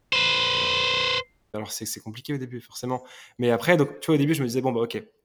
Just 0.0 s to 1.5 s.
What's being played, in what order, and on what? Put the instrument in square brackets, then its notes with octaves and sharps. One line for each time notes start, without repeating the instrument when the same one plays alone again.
[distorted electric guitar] B4 C5